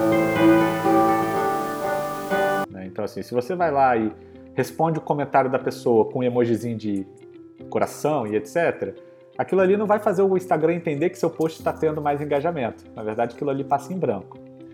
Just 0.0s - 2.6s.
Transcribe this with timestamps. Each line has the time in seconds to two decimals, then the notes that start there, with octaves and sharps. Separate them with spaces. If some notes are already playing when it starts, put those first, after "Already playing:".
Already playing: A2 E3 A3 E5
0.12 C5
0.36 A2 E3 A3 B4
0.49 B4
0.61 A4
0.85 A2 E3 A3 G4
1.08 A4
1.22 G4
1.33 D3 G3 B3 D4 A4
1.81 D3 G3 B3 D4
2.30 D3 G3 B3 D4 B4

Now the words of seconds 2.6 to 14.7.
Né? Então assim, se você vai lá e responde o comentário da pessoa com um emojizinho de coração e etc aquilo ali não vai fazer o Instagram entender que seu post está tendo mais engajamento. Na verdade, aquilo ali passa em branco.